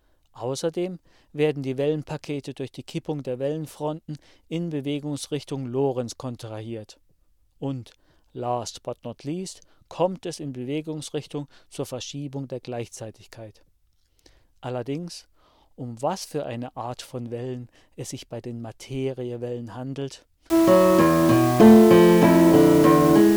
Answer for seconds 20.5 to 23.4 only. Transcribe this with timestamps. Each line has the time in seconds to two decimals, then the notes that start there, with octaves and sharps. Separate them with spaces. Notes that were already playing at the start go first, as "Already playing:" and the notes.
Already playing: E4
20.67 F#3
20.98 E2
21.29 B2
21.60 A3 F4
21.91 F3
22.22 F2 E4
22.53 D3
22.84 E2
23.15 G#3